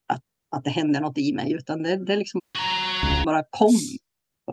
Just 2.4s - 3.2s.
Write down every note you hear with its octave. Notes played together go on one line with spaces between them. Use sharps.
F#4 A#5
C#2